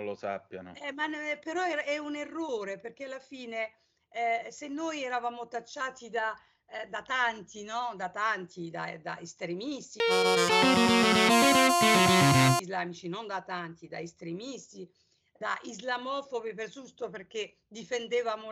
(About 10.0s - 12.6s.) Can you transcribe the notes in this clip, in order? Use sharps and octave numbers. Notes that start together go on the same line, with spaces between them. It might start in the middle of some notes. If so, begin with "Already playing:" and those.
Already playing: A#4
F#3
F#3
F3
F#3 A4
C4
A#3
A#3
A3
A3
A#3 F4
C#4
C4
F4
A3
F#3
F#3
C#3
C3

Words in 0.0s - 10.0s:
lo sappiano. Eh, ma, però è, un errore perché alla fine eh, se noi eravamo tacciati da, eh, da tanti, no? da tanti, da, da, estremisti